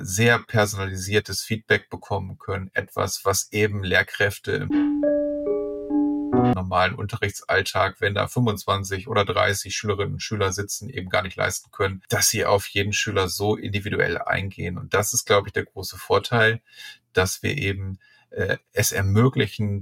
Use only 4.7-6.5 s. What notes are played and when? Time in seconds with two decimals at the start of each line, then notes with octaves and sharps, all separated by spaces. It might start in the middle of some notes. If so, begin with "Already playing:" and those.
Already playing: D4
5.03 D5
5.46 G#4
5.90 D4
6.33 B2 F#4